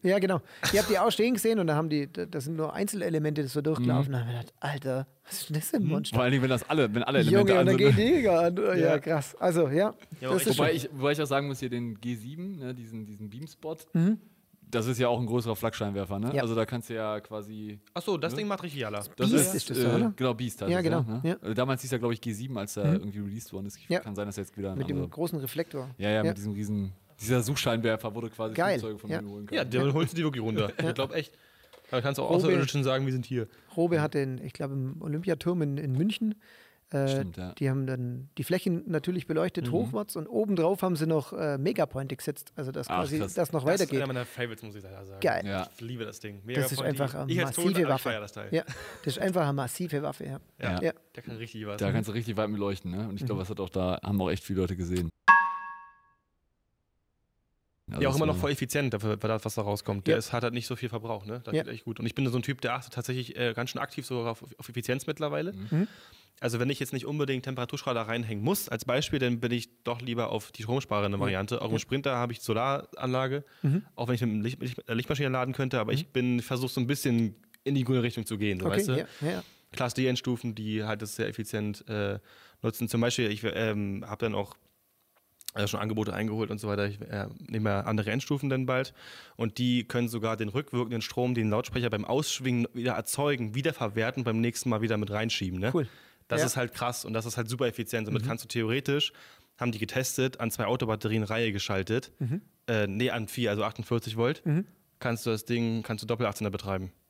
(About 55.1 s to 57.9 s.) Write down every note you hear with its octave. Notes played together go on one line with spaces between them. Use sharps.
A#5 C#6 G#6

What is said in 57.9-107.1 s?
Also ja, auch das immer noch voll effizient, dafür, was da rauskommt. Der ist, hat halt nicht so viel Verbrauch, ne? Das Ja. geht echt gut. Und ich bin so ein Typ, der achtet tatsächlich äh, ganz schön aktiv so auf, auf Effizienz mittlerweile. Mhm. Also wenn ich jetzt nicht unbedingt Temperaturstrahler reinhängen muss, als Beispiel, dann bin ich doch lieber auf die stromsparende Variante. Auch im Sprinter habe ich Solaranlage, Mhm. auch wenn ich mit Licht, mit der Lichtmaschine laden könnte, aber ich bin versuche so ein bisschen in die grüne Richtung zu gehen, so, Okay, weißt du? ja, ja. Class D Endstufen, die halt das sehr effizient äh, nutzen. Zum Beispiel, ich ähm, habe dann auch äh, schon Angebote eingeholt und so weiter. Ich äh, nehme ja andere Endstufen dann bald. Und die können sogar den rückwirkenden Strom, den Lautsprecher beim Ausschwingen wieder erzeugen, wiederverwerten, beim nächsten Mal wieder mit reinschieben. Ne? Cool. Das Ja. ist halt krass und das ist halt super effizient. Somit kannst du theoretisch, haben die getestet, an zwei Autobatterien Reihe geschaltet. Äh, nee, an vier, also 48 Volt. Kannst du das Ding, kannst du Doppel-18er betreiben.